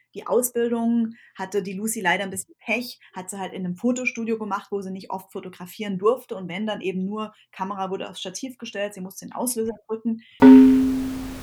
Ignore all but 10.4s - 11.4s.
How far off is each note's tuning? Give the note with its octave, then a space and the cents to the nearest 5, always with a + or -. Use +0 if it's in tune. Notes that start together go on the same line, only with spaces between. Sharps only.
C4 +0 G#4 +0